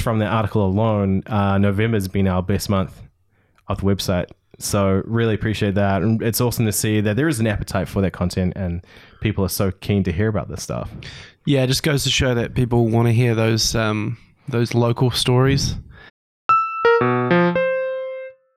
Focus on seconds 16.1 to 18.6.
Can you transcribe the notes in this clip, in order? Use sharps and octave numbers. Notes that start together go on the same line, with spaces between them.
E6
A#4
B2
F3
C5